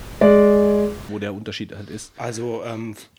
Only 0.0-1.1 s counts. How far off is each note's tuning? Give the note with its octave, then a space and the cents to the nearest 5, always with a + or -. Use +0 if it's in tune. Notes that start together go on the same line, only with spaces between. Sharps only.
G#3 +0 D5 -10